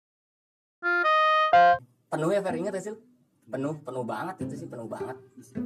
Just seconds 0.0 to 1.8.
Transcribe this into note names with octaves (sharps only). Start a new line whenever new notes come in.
F4
D#5
C5 F5